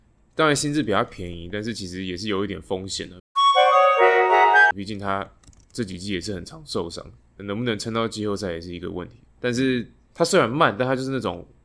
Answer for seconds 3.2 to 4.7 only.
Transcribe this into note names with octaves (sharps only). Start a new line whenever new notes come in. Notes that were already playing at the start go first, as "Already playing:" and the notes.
C#6
C5 D5 F#5
C#5 D#6
F#4 A#4 E5
G#4 E5 F#5 A#5
G#5 G6